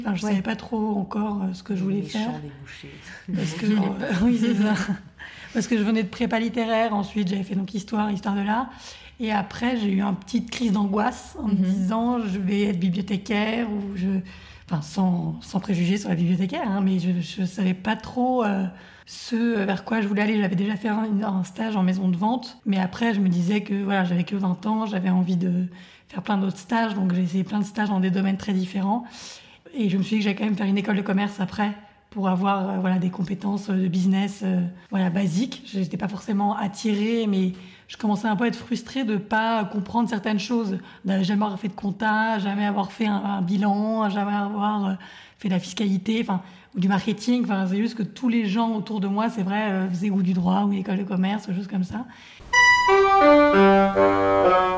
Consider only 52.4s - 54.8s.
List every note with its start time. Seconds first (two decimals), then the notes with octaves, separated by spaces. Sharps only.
52.53 B5
52.87 G4
53.22 D4
53.53 G3
53.96 G2
54.43 F#3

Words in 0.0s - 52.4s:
Enfin, je Ouais. savais pas trop encore euh, ce que je voulais Les faire. Parce que, oui, c'est ça. Parce que je venais de prépa littéraire, ensuite j'avais fait donc histoire, histoire de l'art. Et après, j'ai eu une petite crise d'angoisse en me Mhm. disant je vais être bibliothécaire ou je. Enfin, sans, sans préjugés sur la bibliothécaire, hein, mais je, je savais pas trop euh, ce vers quoi je voulais aller. J'avais déjà fait un, un stage en maison de vente, mais après, je me disais que voilà, j'avais que 20 ans, j'avais envie de faire plein d'autres stages, donc j'ai essayé plein de stages dans des domaines très différents. Et je me suis dit que j'allais quand même faire une école de commerce après pour avoir euh, voilà des compétences de business euh, voilà basiques. J'étais pas forcément attirée, mais je commençais un peu à être frustrée de pas comprendre certaines choses, de jamais avoir fait de compta, jamais avoir fait un, bilan, jamais avoir euh, fait de la fiscalité, enfin ou du marketing. Enfin c'est juste que tous les gens autour de moi, c'est vrai, euh, faisaient ou du droit ou une école de commerce, des choses comme ça.